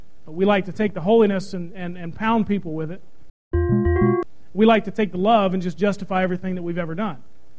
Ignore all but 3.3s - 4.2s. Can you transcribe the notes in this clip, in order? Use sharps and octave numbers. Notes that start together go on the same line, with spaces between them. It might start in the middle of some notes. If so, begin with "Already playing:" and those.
E2 F4
B2 G#3
E2 F4
F#4
B2 G#3 F4